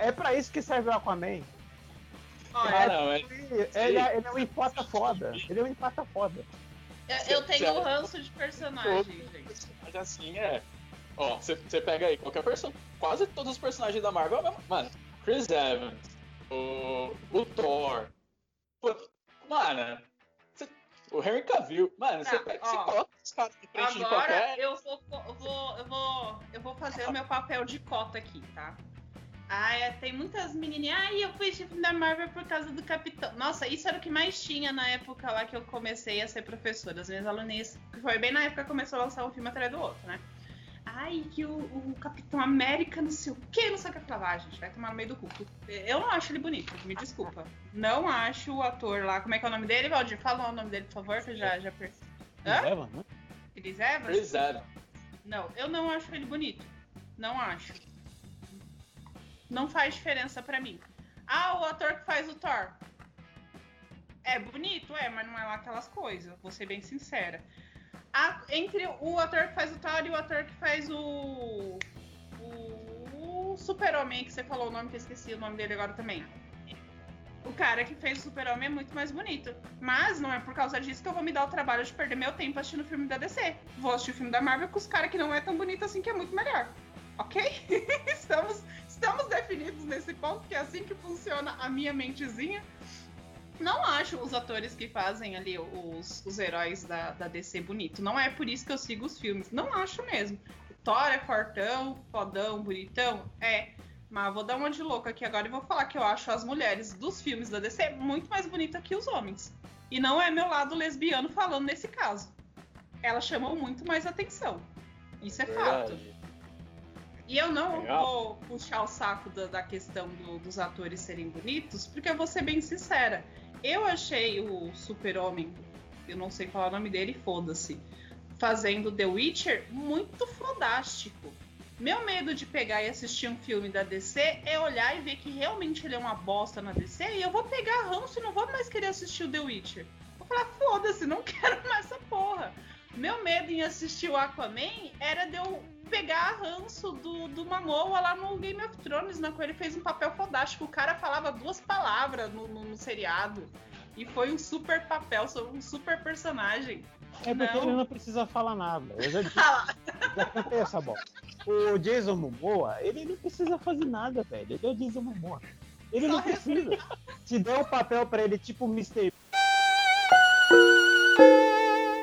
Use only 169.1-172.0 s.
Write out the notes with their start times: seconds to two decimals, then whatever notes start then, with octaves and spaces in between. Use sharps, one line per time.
169.35 G5
170.12 F#5 F#6
170.51 F4 A#4
171.19 D#4 A4 B4 C5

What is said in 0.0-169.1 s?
É pra isso que serve o Aquaman. Ah, é, não, é... Ele, ele, é, ele é um empata foda. Ele é um empata foda. Eu, eu tenho um ranço de personagem, gente. Mas assim, é. Ó, você pega aí qualquer personagem. Quase todos os personagens da Marvel, mano. Chris Evans, o, o Thor. Mano, cê, o Henry Cavill. Mano, você tá, coloca os caras em frente de qualquer. Eu vou, eu, vou, eu, vou, eu vou fazer o meu papel de cota aqui, tá? Ah, é, tem muitas menininhas. Ah, eu fui de filme da Marvel por causa do Capitão. Nossa, isso era o que mais tinha na época lá que eu comecei a ser professora. As minhas alunas. Foi bem na época que começou a lançar um filme atrás do outro, né? Ai, que o, o, Capitão América não sei o que, não sei o que falar, gente, vai tomar no meio do cu. Eu não acho ele bonito, me desculpa. Não acho o ator lá, como é que é o nome dele, Valdir? Fala o nome dele, por favor, que eu já, já percebi. Chris Evans, né? Chris Evans? Chris Evans. Não, eu não acho ele bonito. Não acho. Não faz diferença para mim. Ah, o ator que faz o Thor. É bonito, é, mas não é lá aquelas coisas, vou ser bem sincera a, entre o ator que faz o Thor e o ator que faz o. O, Super-Homem, que você falou o nome, que eu esqueci o nome dele agora também. O cara que fez o Super-Homem é muito mais bonito. Mas não é por causa disso que eu vou me dar o trabalho de perder meu tempo assistindo o filme da DC. Vou assistir o filme da Marvel com os caras que não é tão bonito assim, que é muito melhor. Ok? estamos, estamos definidos nesse ponto, que é assim que funciona a minha mentezinha. Não acho os atores que fazem ali os, os heróis da, da DC bonito. Não é por isso que eu sigo os filmes. Não acho mesmo. O Thor é fortão, fodão, bonitão. É. Mas vou dar uma de louca aqui agora e vou falar que eu acho as mulheres dos filmes da DC muito mais bonitas que os homens. E não é meu lado lesbiano falando nesse caso. Elas chamam muito mais atenção. Isso é fato. E eu não Legal. vou puxar o saco da, da questão do, dos atores serem bonitos, porque eu vou ser bem sincera. Eu achei o Super-Homem, eu não sei falar o nome dele, foda-se, fazendo The Witcher muito fodástico. Meu medo de pegar e assistir um filme da DC é olhar e ver que realmente ele é uma bosta na DC e eu vou pegar ranço e não vou mais querer assistir o The Witcher. Vou falar, foda-se, não quero mais essa porra. Meu medo em assistir o Aquaman era de eu pegar ranço do, do Mamoa lá no Game of Thrones, na qual ele fez um papel fodástico. O cara falava duas palavras no, no, no seriado. E foi um super papel, um super personagem. É porque não. ele não precisa falar nada. Eu já, disse, já essa bola. O Jason Momoa, ele não precisa fazer nada, velho. Ele é o Jason Momoa. Ele Só não precisa. Se der um papel pra ele, tipo o Mr.